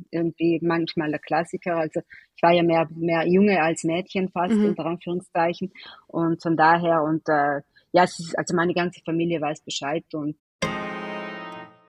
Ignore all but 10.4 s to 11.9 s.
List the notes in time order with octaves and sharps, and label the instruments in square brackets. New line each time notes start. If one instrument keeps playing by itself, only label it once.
[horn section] A2 D#4 [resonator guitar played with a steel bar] F3 C4 [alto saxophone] G#3 [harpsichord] C5